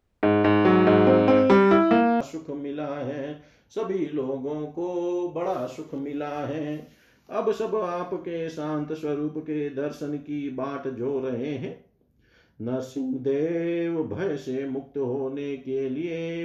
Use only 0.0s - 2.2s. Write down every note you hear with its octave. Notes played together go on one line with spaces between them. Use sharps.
G#2
G#2
F#3
G#2
C4
C4
G3
E4
A#3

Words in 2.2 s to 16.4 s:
सुख मिला है। सभी लोगों को बड़ा सुख मिला है। अब सब आपके शांत स्वरूप के दर्शन की बाट जो रहे हैं नरसिंहदेव भय से मुक्त होने के लिए